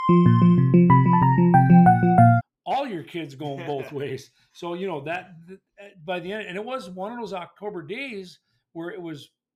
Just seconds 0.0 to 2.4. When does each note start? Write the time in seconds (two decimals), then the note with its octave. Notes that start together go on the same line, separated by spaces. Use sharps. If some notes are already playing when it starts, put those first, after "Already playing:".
Already playing: C6
0.09 F3
0.26 A#2
0.42 F3
0.58 C3
0.74 F3
0.90 C3 B5
1.06 F3
1.13 A5
1.21 C3 A#5
1.38 F3
1.54 C3 G5
1.70 F3
1.86 A#2 F#5
2.03 F3
2.18 A#2 F5